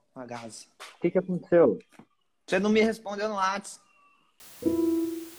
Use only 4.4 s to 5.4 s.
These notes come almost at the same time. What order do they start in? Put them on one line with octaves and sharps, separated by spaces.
B4 E4 F4